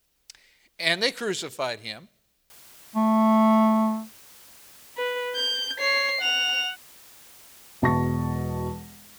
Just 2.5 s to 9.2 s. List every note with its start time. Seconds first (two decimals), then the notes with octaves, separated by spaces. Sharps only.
2.96 A3
4.97 B4
5.35 G6
5.79 C#5 C7
6.21 F#5 F7
7.82 E1 B2 A5 C#6 A#6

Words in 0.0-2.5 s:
And they crucified him